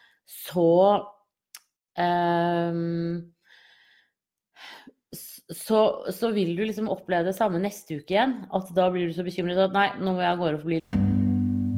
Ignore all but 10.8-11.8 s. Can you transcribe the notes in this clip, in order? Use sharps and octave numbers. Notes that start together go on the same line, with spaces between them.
G2 B3